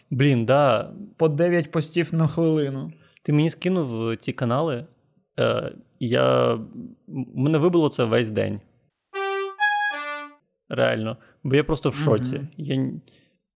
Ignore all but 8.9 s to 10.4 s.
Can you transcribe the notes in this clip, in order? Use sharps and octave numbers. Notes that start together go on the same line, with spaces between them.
G4
G#5
D4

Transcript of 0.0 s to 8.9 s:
Блін, да. По 9 постів на хвилину. Ти мені скинув ті канали. Е, я... Мене вибило це весь день.